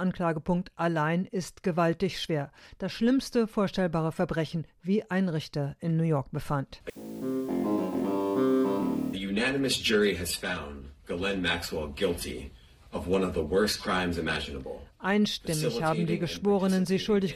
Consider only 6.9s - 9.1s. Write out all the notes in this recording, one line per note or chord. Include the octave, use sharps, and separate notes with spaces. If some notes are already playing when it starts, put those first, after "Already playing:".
A1
C3
F1
G#2
F#2
F1
G2
C3
G2
D1